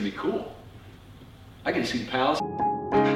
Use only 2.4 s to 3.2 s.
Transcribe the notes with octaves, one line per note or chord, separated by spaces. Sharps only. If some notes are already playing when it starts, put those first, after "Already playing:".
Already playing: G#5
G#5
C#3 G#3 D#4 G#5